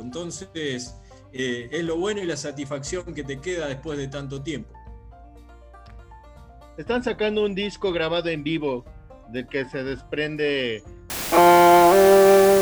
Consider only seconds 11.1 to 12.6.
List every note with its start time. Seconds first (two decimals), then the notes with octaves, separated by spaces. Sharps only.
11.33 F3
11.92 G3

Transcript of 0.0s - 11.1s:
Entonces, eh, es lo bueno y la satisfacción que te queda después de tanto tiempo. Están sacando un disco grabado en vivo del que se desprende